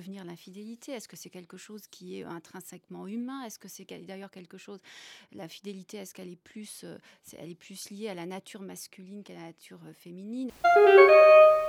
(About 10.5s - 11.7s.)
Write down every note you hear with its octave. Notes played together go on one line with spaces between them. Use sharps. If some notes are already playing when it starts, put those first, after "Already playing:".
F5
G#4
G4
C#5
D#5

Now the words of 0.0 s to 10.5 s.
venir l'infidélité? Est-ce que c'est quelque chose qui est intrinsèquement humain? Est-ce que c'est d'ailleurs quelque chose, la fidélité, est-ce qu'elle est plus, est plus liée à la nature masculine qu'à la nature euh, féminine?